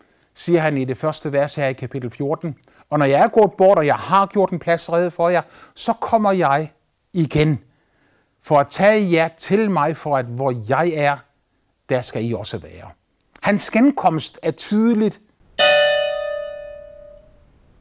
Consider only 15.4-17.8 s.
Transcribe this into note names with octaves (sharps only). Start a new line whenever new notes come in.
D5 D#5 F#5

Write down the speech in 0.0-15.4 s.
siger han i det første vers her i kapitel 14. Og når jeg er gået bort, og jeg har gjort en plads redde for jer, så kommer jeg igen for at tage jer til mig, for at hvor jeg er, der skal I også være. Hans genkomst er tydeligt